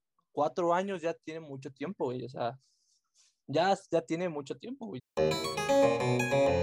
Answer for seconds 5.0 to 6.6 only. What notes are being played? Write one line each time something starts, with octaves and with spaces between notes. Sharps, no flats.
D#2
E4
C#6
G#4
C#4
A#2
B2
G#5
C#3
F2